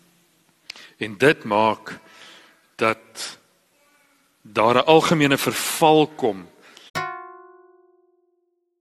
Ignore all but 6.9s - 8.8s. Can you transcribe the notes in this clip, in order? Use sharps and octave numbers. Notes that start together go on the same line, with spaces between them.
F4 F#4